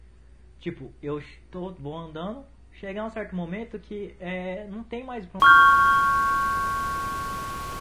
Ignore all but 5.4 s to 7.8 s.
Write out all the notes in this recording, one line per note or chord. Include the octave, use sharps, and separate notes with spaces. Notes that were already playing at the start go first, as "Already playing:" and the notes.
C#6 F6 G6